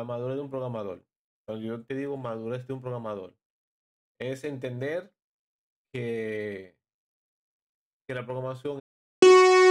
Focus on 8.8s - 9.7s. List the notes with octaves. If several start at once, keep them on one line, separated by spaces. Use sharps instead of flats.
F#4